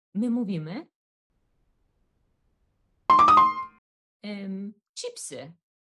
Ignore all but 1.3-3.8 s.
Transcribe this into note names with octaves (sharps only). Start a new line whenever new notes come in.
C6
D6
D#6
C6